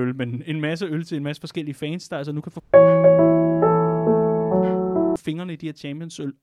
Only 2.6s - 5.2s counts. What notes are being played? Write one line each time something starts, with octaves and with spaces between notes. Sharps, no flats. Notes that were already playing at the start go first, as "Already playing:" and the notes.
E3 C#5
C#5
E4
E3 A4
A3
F#3
E4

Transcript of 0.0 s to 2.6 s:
øl, men en masse øl til en masse forskellige fans, der altså nu kan få